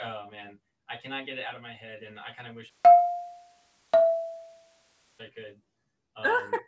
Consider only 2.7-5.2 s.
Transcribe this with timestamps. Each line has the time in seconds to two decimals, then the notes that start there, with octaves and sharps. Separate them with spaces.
2.85 F5
3.94 E5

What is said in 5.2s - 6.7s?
I could. Um,